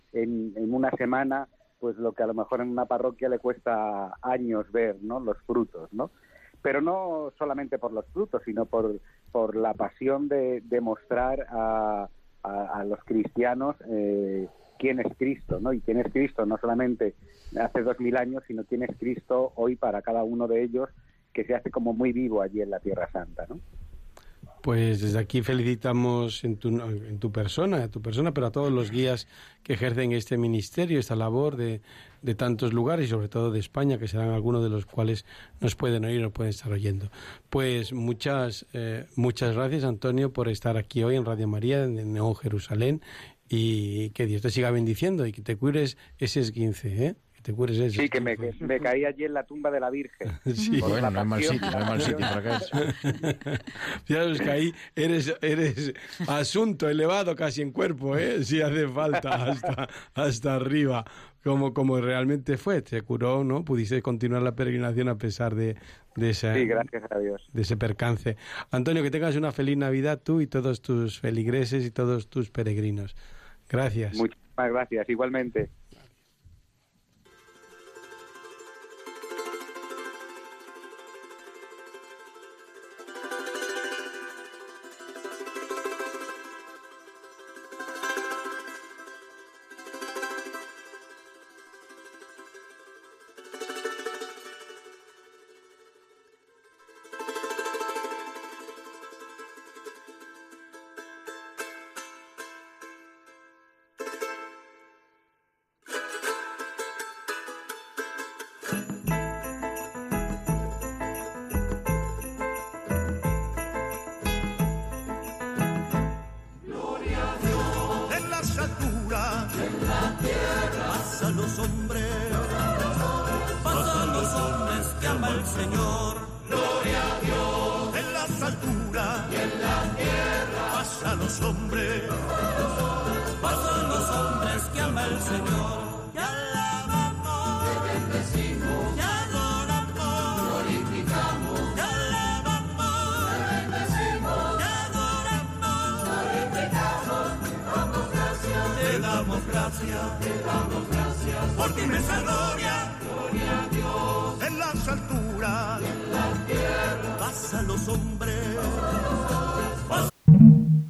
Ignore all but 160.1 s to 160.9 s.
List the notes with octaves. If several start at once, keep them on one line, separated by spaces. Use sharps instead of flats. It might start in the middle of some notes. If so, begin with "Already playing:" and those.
D#3
F#3
A3
D#3